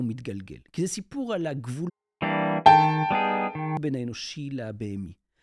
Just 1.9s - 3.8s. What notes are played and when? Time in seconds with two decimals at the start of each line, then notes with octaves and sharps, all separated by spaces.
2.22 E3 G3 A#3 D4
2.66 D#3 G5 A5
3.11 G3 B3 D#4 G#4
3.55 D#3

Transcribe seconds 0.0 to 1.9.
מתגלגל? כי זה סיפור על הגבול